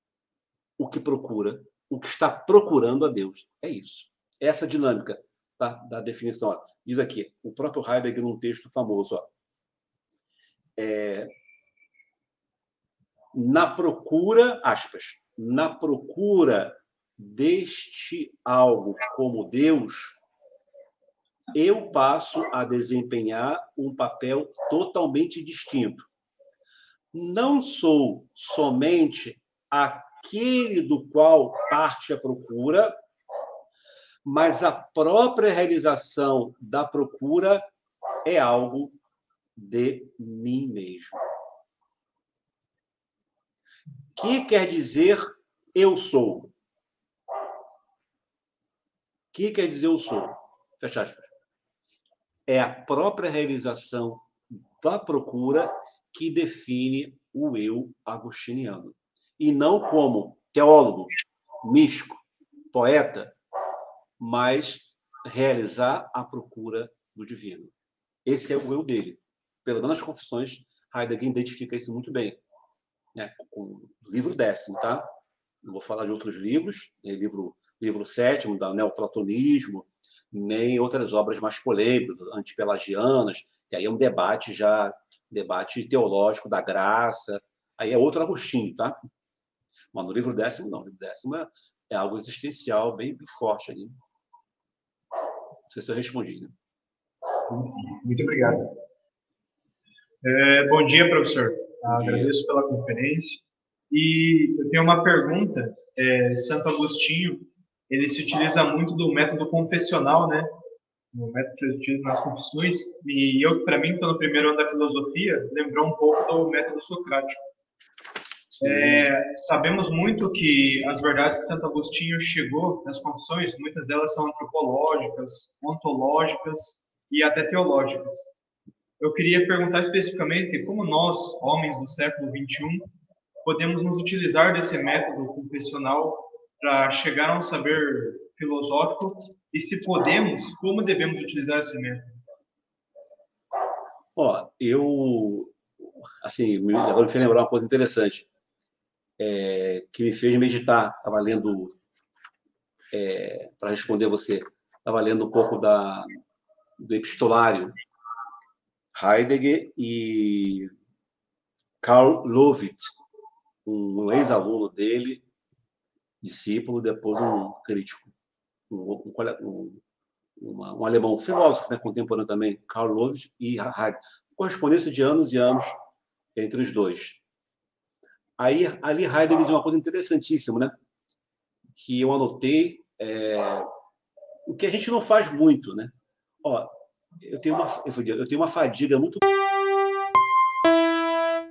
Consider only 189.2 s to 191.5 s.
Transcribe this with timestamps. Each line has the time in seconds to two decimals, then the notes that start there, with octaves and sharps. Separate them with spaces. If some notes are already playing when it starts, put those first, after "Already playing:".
189.22 G4
190.15 C6
190.65 E4